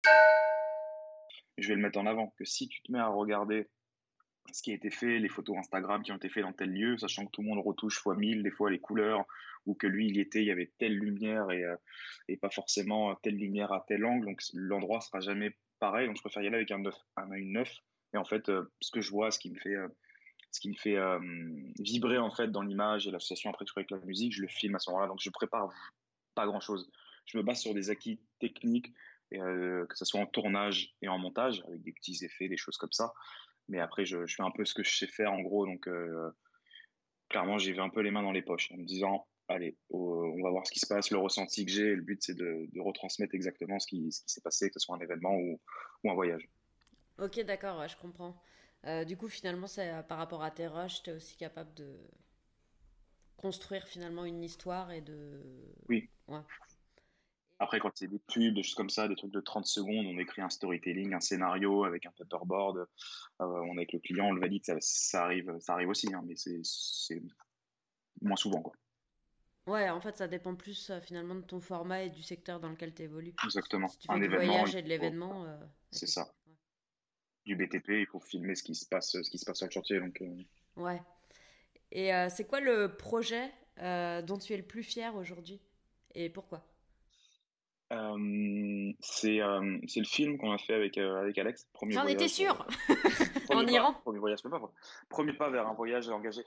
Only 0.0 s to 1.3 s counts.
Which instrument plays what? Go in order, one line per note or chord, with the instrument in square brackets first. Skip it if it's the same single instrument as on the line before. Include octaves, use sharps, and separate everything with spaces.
[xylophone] D#5 A5 F#6 G6 C#7